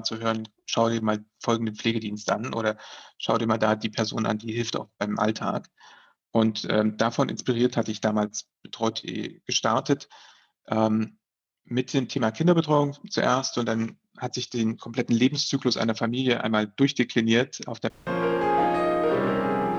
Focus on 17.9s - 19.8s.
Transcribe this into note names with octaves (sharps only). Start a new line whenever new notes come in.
F3 A#3 C#4 C5
A#4
G#4
F3 A#3 D#4 F4
D#5
A#4
C3 G3 A#3 C#4 C5
A#4
G#4
F3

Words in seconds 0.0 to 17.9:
zu hören, schau dir mal folgenden Pflegedienst an oder schau dir mal da die Person an, die hilft auch beim Alltag. Und ähm, davon inspiriert hatte ich damals betreut gestartet ähm, mit dem Thema Kinderbetreuung zuerst und dann hat sich den kompletten Lebenszyklus einer Familie einmal durchdekliniert auf der